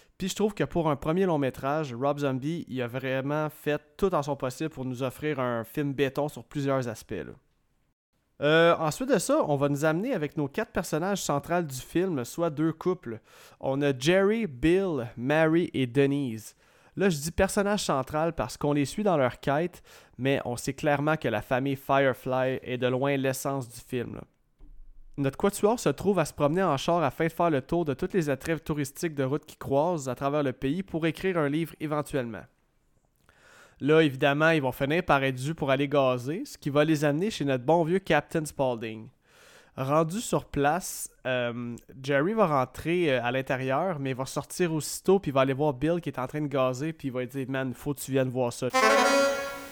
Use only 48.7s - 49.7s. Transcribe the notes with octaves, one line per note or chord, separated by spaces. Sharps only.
C4
A3
C#4
B3
C#4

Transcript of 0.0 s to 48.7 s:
Puis je trouve que pour un premier long métrage, Rob Zombie, il a vraiment fait tout en son possible pour nous offrir un film béton sur plusieurs aspects. Euh, ensuite de ça, on va nous amener avec nos quatre personnages centrales du film, soit deux couples. On a Jerry, Bill, Mary et Denise. Là, je dis personnage central parce qu'on les suit dans leur quête, mais on sait clairement que la famille Firefly est de loin l'essence du film. Notre quatuor se trouve à se promener en char afin de faire le tour de toutes les attraits touristiques de route qui croisent à travers le pays pour écrire un livre éventuellement. Là, évidemment, ils vont finir par être dus pour aller gazer, ce qui va les amener chez notre bon vieux Captain Spaulding. Rendu sur place, euh, Jerry va rentrer euh, à l'intérieur, mais il va sortir aussitôt, puis il va aller voir Bill qui est en train de gazer, puis il va dire Man, faut que tu viennes voir ça.